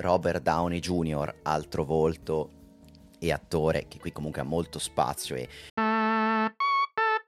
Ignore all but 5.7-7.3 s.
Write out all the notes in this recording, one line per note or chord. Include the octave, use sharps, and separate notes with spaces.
A3
C#6
A4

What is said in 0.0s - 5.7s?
Robert Downey Jr., altro volto e attore che qui comunque ha molto spazio e,